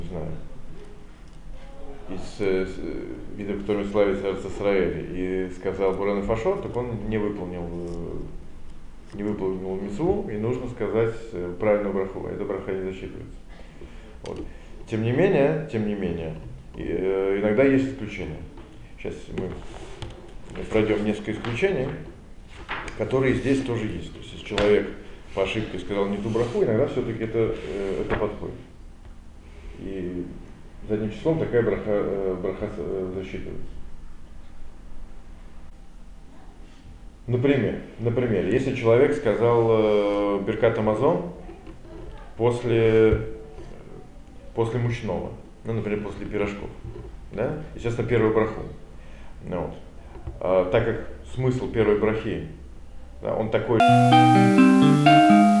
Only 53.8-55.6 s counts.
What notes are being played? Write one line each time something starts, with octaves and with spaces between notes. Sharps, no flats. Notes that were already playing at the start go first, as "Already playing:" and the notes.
Already playing: B3 F5
B2
D#4 G5
G3
C4
D3
D#4 F5
G#3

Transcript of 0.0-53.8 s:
не знаю, из э, видов, которыми славится РССР, и сказал Бурен и Фашот, так он не выполнил э, не выполнил мецву, и нужно сказать э, правильную браху, а эта браха не засчитывается. Вот. Тем не менее, тем не менее, э, иногда есть исключения. Сейчас мы пройдем несколько исключений, которые здесь тоже есть. То есть, если человек по ошибке сказал не ту браху, иногда все-таки это, э, это подходит. И задним числом такая браха, э, браха засчитывается. Например, например, если человек сказал э, Беркат Амазон после, после мучного, ну, например, после пирожков, да, естественно, первую браху. Ну, вот. а, так как смысл первой брахи, да, он такой